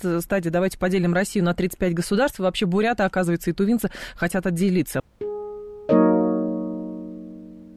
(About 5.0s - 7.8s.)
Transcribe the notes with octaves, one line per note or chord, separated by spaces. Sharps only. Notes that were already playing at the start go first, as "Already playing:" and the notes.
G#4
F#3 A#3 D#4 A#4 C#5 D#5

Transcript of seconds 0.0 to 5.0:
стадия, давайте поделим Россию на 35 государств, вообще буряты, оказывается, и тувинцы хотят отделиться.